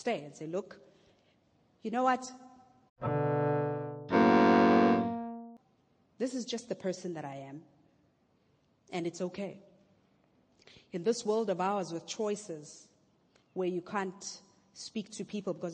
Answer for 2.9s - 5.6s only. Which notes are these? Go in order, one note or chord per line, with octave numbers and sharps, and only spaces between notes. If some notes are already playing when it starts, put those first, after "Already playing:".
B2 D3
F#2 A2 A#3 B3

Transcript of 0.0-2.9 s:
stay and say, look, you know what?